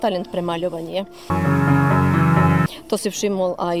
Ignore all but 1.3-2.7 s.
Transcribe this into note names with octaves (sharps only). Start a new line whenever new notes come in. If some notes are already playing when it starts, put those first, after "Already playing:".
Already playing: F#2 E3 C#6
C#3
C#3
F#2
E3
F#2